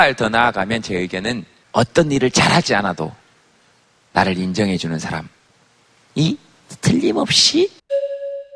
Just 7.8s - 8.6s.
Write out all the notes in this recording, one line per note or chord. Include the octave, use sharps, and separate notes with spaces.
C#5